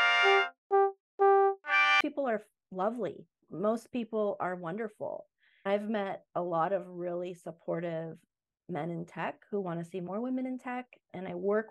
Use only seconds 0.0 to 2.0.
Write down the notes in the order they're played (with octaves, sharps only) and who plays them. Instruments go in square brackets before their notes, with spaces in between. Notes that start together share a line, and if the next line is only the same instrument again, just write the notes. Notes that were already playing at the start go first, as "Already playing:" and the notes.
Already playing: [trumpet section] C4 A#4 D5 F5
[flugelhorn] G4
G4
G4
[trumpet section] D4 G4 D5 G5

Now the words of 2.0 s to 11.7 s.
people are lovely, most people are wonderful. I've met a lot of really supportive men in tech who want to see more women in tech. And I work